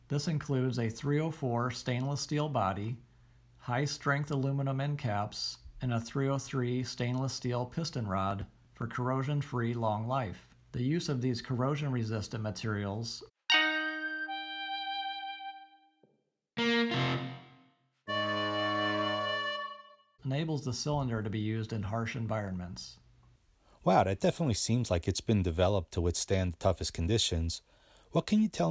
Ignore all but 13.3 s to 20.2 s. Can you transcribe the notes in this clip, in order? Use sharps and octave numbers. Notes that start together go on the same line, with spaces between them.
D#4 F#5 A#5 G6
G5
A#3
C3 F4
G#2 D5 D#5 C#6